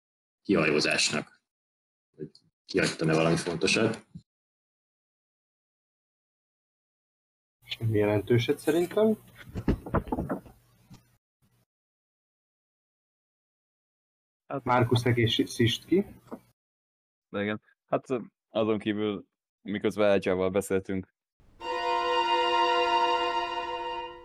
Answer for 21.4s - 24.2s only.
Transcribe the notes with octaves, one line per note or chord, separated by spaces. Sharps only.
F4 B4 A#5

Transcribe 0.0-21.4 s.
kihajózásnak, hogy kihagytam-e valami fontosat. Semmi jelentőset szerintem. Hát, Márkusz egészítsd ki. De igen. Hát azon kívül, miközben Elcsával beszéltünk,